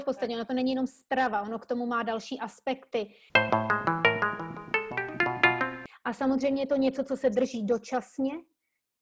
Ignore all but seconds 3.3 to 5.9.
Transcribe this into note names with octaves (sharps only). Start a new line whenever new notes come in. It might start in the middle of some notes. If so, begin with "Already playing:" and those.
A2 C5
A2
G#3
E3
A2 A#4
G#3
E3
G#3
G#3 A4
B2
G4
D#4
F4
B2
B2 F4
C4